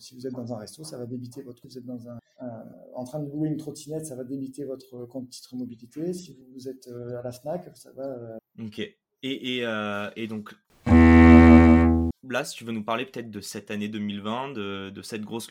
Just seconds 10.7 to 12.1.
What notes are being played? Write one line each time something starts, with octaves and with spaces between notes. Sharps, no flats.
E2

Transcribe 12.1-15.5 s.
là, si tu veux nous parler peut-être de cette année 2020, de, de, cette grosse